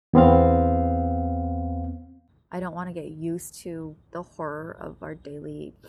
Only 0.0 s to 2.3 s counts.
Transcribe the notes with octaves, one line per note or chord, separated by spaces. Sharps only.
E2 B3 C4 F5